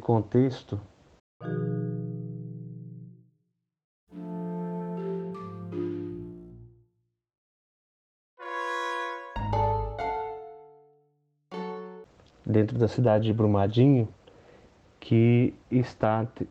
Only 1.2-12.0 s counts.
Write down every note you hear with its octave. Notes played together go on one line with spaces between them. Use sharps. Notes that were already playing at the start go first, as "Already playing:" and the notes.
B2 D#3 F3 D#4 F#4 G#4
F3 A3 D4
G4
G#2 F3 D6
D4 F4 G#4
A#1
F4 B4 C#5
G#1 A#5
G#4 A4 D5
D3 A4 F5 F#5
F#3 A4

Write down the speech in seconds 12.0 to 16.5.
dentro da cidade de Brumadinho, que está